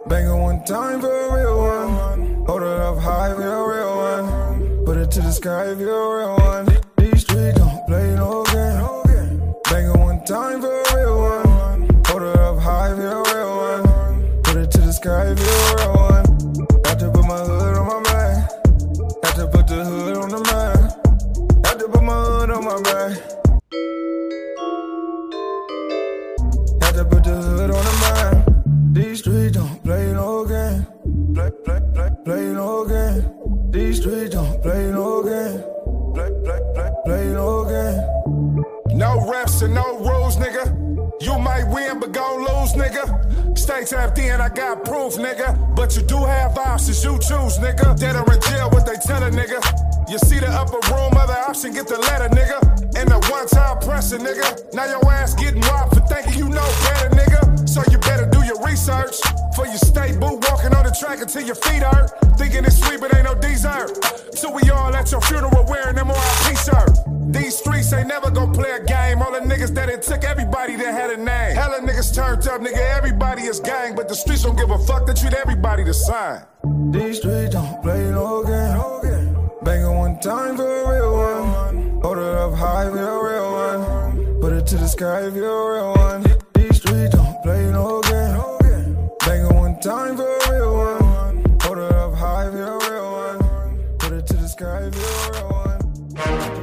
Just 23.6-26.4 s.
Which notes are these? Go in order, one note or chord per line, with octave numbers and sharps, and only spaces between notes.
E4 B4 C#5
G#4 B4 C#5
E4 F4 F5 C#6
G4 A4 D#5 C6
D#4 B4 C5 D5 D6
G4 A4 C5 C#5 E5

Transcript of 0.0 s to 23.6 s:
Banging one time for a real one. Hold it up high for a real one. Put it to the sky if you're a real one. These streets don't play no game. Banging one time for a real one. Hold it up high for a real one.